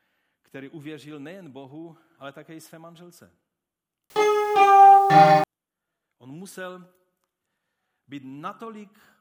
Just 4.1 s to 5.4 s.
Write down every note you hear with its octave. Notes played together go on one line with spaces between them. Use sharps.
G#4
G4
D3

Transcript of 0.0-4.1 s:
který uvěřil nejen Bohu, ale také i své manželce.